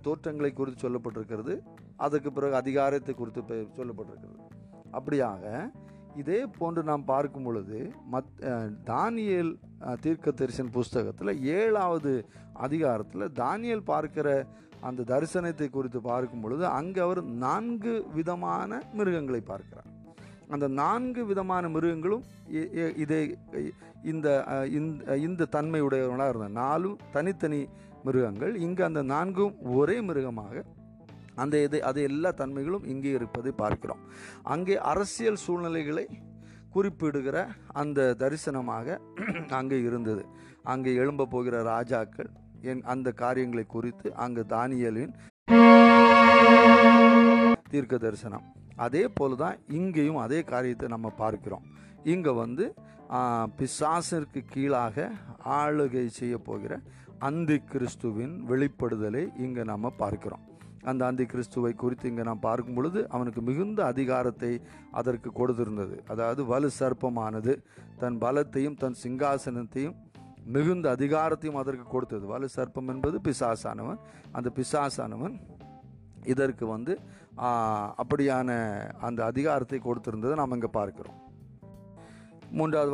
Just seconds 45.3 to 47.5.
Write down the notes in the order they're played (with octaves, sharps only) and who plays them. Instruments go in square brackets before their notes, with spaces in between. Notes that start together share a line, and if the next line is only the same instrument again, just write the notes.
[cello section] A#3 C#5